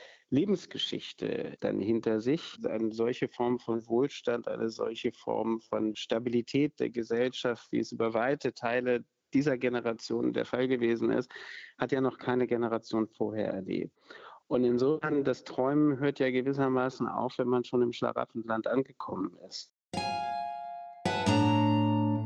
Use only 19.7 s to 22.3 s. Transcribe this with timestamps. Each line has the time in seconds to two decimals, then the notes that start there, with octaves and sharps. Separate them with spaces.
19.93 F5 G#5
21.05 B4 E5 F#5 G#5 A5
21.26 A2 D4 A#5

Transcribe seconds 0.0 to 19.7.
Lebensgeschichte dann hinter sich. Eine solche Form von Wohlstand, eine solche Form von Stabilität der Gesellschaft, wie es über weite Teile dieser Generation der Fall gewesen ist, hat ja noch keine Generation vorher erlebt. Und insofern, das Träumen hört ja gewissermaßen auf, wenn man schon im Schlaraffenland angekommen ist.